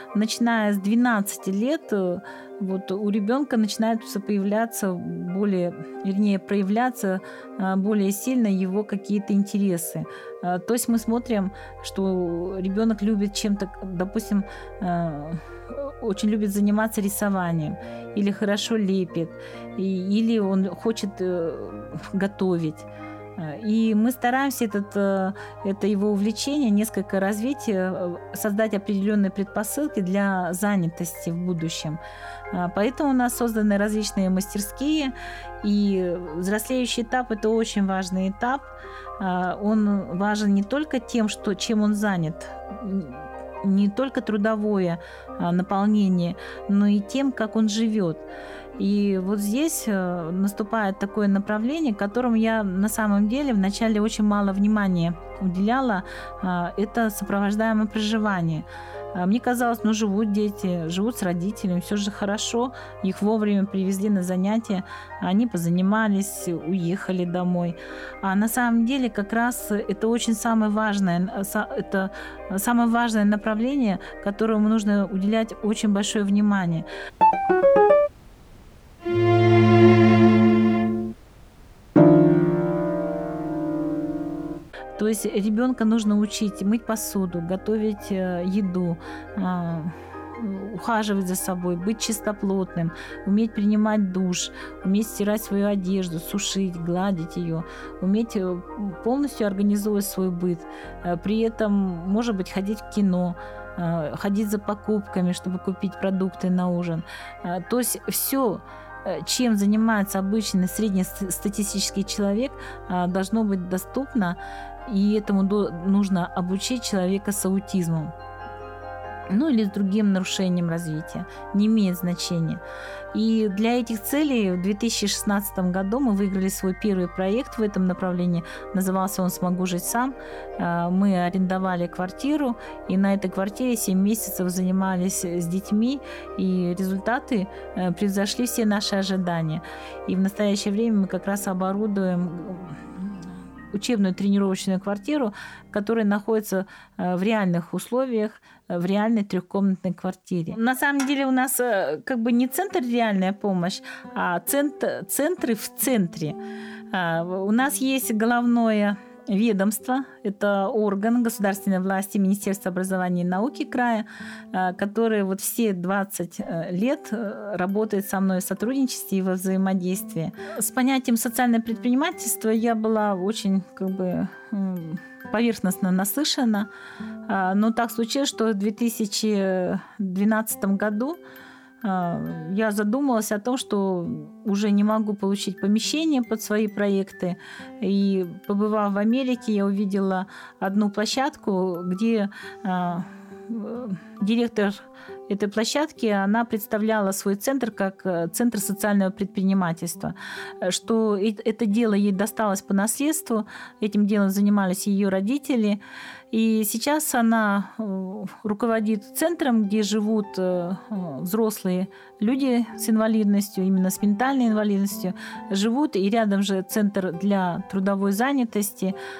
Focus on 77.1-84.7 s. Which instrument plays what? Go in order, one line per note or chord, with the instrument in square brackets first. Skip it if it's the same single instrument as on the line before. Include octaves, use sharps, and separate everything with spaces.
[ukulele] A5
G5
F#4
C#5
G#4
D5
[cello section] A2 F4
[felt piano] D#3 F3 D4 E4